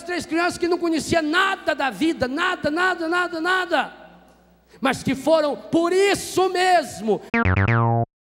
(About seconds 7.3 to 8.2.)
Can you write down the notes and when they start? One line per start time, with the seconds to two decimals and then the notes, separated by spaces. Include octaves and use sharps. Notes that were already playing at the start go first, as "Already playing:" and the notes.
7.34 A#3
7.45 F#2
7.56 G2
7.68 A#2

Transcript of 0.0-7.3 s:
três crianças que não conheciam nada da vida, nada, nada, nada, nada mas que foram por isso mesmo